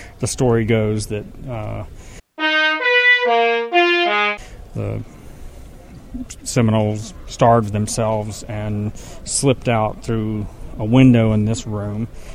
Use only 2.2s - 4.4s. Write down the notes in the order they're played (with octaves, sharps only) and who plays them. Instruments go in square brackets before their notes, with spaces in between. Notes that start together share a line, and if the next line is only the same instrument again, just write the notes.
[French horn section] D#4
B4
A#3
F4
G#3